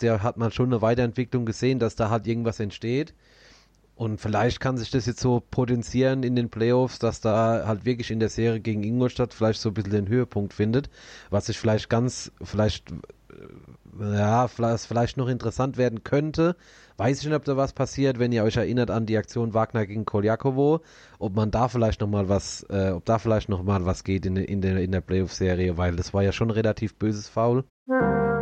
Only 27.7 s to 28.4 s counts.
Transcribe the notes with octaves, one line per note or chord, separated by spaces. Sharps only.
C4
D2 D3 G3 A#3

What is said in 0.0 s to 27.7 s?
du, hat man schon eine Weiterentwicklung gesehen, dass da halt irgendwas entsteht. Und vielleicht kann sich das jetzt so potenzieren in den Playoffs, dass da halt wirklich in der Serie gegen Ingolstadt vielleicht so ein bisschen den Höhepunkt findet, was sich vielleicht ganz, vielleicht, äh, ja, vielleicht noch interessant werden könnte. Weiß ich nicht, ob da was passiert, wenn ihr euch erinnert an die Aktion Wagner gegen Koljakovo, ob man da vielleicht noch mal was, äh, ob da vielleicht noch mal was geht in, in der, in der Playoff-Serie, weil das war ja schon relativ böses Foul.